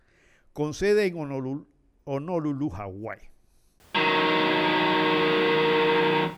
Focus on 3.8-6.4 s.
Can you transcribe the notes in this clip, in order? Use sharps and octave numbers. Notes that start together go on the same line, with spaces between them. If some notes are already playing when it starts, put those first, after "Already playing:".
D#3 F#3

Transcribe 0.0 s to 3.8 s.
con sede en Honolulu, Honolulu, Hawái.